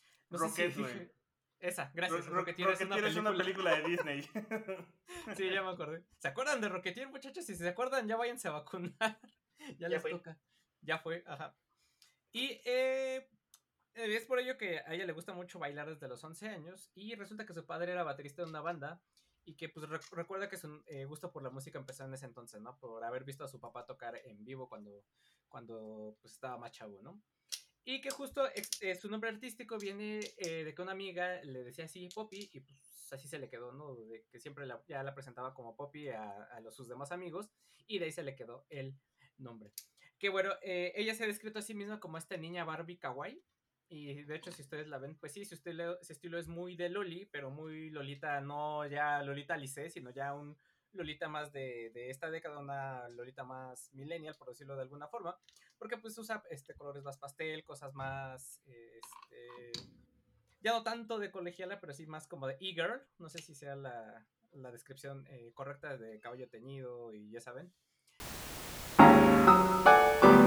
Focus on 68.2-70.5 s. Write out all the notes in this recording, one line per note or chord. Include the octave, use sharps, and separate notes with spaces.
G#1 D#2 C#4 F5 A#5
F#3 D#6 E6
A4 D5 F#5 G#5
D2 F#3 G3 B3 D6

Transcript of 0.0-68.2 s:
No sé si Rocket. Esa, gracias. Ro- Ro- Rocketeer es una Rocketeer es una película. película de Disney. Sí, ya me acordé. ¿Se acuerdan de Rocketeer, muchachos? Si se acuerdan, ya váyanse a vacunar. ya, les fue. toca. Ya fue, ajá. Y eh, es por ello que a ella le gusta mucho bailar desde los 11 años. Y resulta que su padre era baterista de una banda. Y que pues rec- recuerda que su eh, gusto por la música empezó en ese entonces, ¿no? Por haber visto a su papá tocar en vivo cuando, cuando pues, estaba más chavo, ¿no? Y que justo eh, su nombre artístico viene eh, de que una amiga le decía así Poppy y pues así se le quedó, ¿no? De que siempre ya la presentaba como Poppy a, los, sus demás amigos y de ahí se le quedó el nombre. Que bueno, eh, ella se ha descrito a sí misma como esta niña Barbie kawaii. Y de hecho, si ustedes la ven, pues sí, su estilo, su estilo es muy de Loli, pero muy Lolita, no ya Lolita Lice, sino ya un Lolita más de, de esta década, una Lolita más millennial, por decirlo de alguna forma, porque pues usa este, colores más pastel, cosas más, este, ya no tanto de colegiala, pero sí más como de e-girl, no sé si sea la, la descripción eh, correcta de cabello teñido y ya saben.